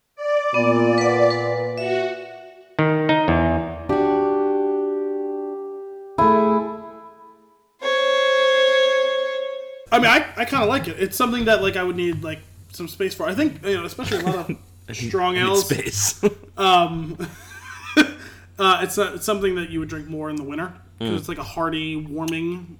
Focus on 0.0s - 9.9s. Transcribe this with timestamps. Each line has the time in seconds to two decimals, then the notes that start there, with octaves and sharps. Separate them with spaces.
0.16 D5
0.54 A#2 B3
0.98 B4 F#5
1.30 B4
1.78 F#4 E5
2.79 D#3
3.09 D#4
3.28 E2
3.89 D4 F#4 G4
6.18 A3 E4 G#4
7.82 C5 C#5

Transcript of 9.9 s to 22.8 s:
I mean, I, I kind of like it. It's something that like I would need like some space for. I think you know, especially a lot of strong ales. Space. Uh, it's uh, it's something that you would drink more in the winter 'cause it's like a hearty, warming.